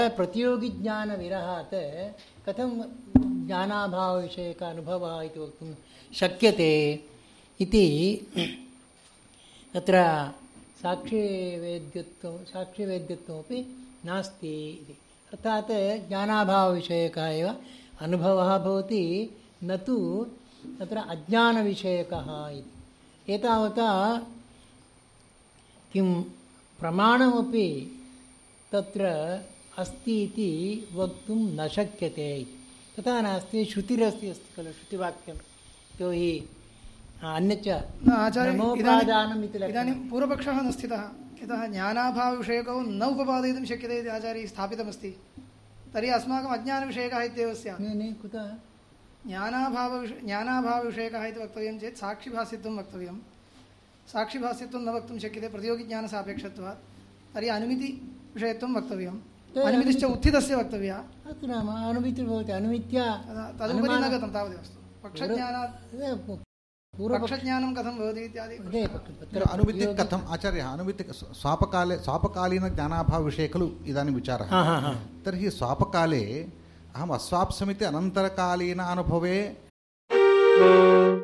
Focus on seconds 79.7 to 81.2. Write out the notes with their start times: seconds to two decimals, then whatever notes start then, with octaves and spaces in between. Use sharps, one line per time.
80.11 G4 A#4
80.59 F#3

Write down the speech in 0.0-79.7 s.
प्रतियोगिज्ञानविरहात् कथं ज्ञानाभावविषयक अनुभवः इति वक्तुं शक्यते इति तत्र साक्षिवेद्यत्वं साक्षिवेद्यत्वमपि नास्ति इति। अर्थात् ज्ञानाभावविषयकः एव अनुभवः भवति। न तु तत्र अज्ञानविषयकः इति। एतावता किं प्रमाणमपि तत्र अस्ति इति वक्तुं न शक्यते इति। तथा नास्ति श्रुतिरस्ति अस्ति खलु श्रुतिवाक्यं। यतोहि अन्यच्च इदानीं पूर्वपक्षः न स्थितः। यतः ज्ञानाभावविषयकौ न उपपादयितुं शक्यते इति आचार्यैः स्थापितमस्ति। तर्हि अस्माकम् अज्ञानविषयकः इत्येव स्यात्। कुतः? ज्ञानाभावविष ज्ञानाभावविषयकः इति वक्तव्यं चेत् साक्षिभाष्यत्वं वक्तव्यं। साक्षिभाष्यत्वं न वक्तुं शक्यते प्रतियोगिज्ञानसापेक्षत्वात्। तर्हि अनुमितिविषयत्वं वक्तव्यम्। अनुमितिश्च अनुमिति- उत्थितस्य वक्तव्या। अस्तु नाम अनुमितिर्भवति अनुमित्या तदा- तदुपरि न गतं तावदेव अस्तु। पक्षज्ञानात् पक्षज्ञानं कथं भवति इत्यादि अनुमिति कथम्? आचार्यः अनुमिति स्वापकाले स्वापकालीनज्ञानाभावविषये खलु इदानीं विचारः। तर्हि स्वापकाले अहम् अस्वाप्समिति अनन्तरकालीन अनुभवे